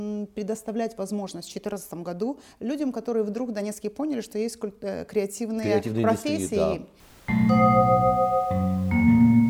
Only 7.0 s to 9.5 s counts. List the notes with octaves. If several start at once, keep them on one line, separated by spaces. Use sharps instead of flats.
B1 A2 A3
C5 F#5 D#6
F#2
E2 A#3
A#2 C#3 A3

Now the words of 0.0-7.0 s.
предоставлять возможность в 2014 году людям, которые вдруг в Донецке поняли, что есть э, креативные Креативные профессии. да.